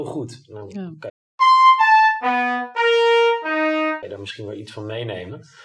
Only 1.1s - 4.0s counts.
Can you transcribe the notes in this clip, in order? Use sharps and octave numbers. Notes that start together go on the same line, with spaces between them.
C6
A5
B3
A#4
D#4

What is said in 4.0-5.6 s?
je daar misschien wel iets van meenemen.